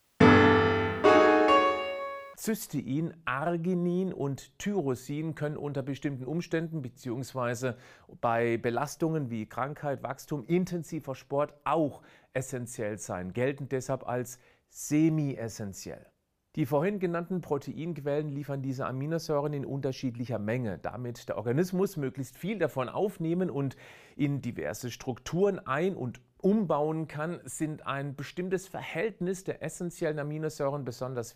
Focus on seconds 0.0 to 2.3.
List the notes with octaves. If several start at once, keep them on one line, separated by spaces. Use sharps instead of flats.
E2 G2 A4
D#4 F#4 G#4 A4 G#5
C#5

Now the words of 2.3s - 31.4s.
Cystein, Arginin und Tyrosin können unter bestimmten Umständen bzw. bei Belastungen wie Krankheit, Wachstum, intensiver Sport auch essentiell sein, gelten deshalb als semi-essentiell. Die vorhin genannten Proteinquellen liefern diese Aminosäuren in unterschiedlicher Menge, damit der Organismus möglichst viel davon aufnehmen und in diverse Strukturen ein- und umbauen kann, sind ein bestimmtes Verhältnis der essentiellen Aminosäuren besonders